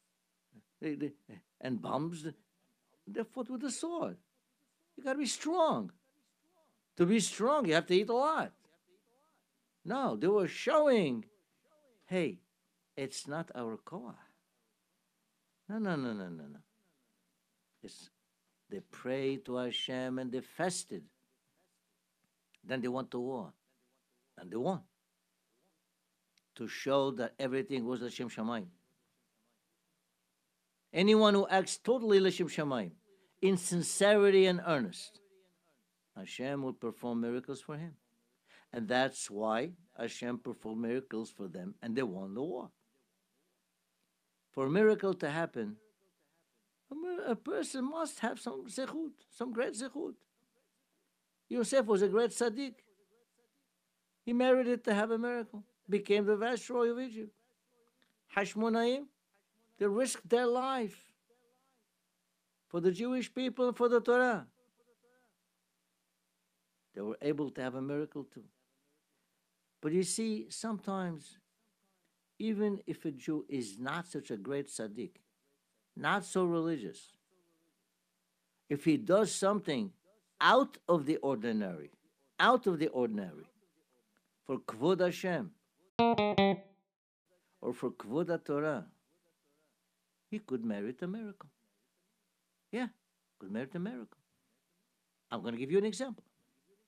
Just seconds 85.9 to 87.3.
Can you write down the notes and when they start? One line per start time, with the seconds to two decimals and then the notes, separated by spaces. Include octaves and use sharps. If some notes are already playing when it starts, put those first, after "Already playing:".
85.99 A#3
86.18 G#3
86.38 G3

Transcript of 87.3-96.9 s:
or for Kvod Torah, he could merit a miracle. Yeah, could merit a miracle. I'm going to give you an example.